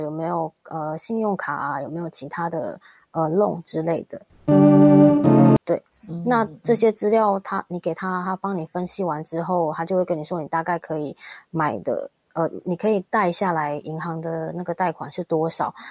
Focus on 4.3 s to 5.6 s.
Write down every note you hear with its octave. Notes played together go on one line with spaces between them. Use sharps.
D3 G3 D4
C#3 F3 A3 D#4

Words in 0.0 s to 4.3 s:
有没有呃信用卡啊？有没有其他的 呃 loan 之类的？